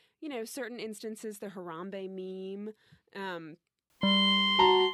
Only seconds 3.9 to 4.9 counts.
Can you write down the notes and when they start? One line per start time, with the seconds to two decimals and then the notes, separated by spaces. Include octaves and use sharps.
4.03 G3 C6
4.59 F#4 A5 A#5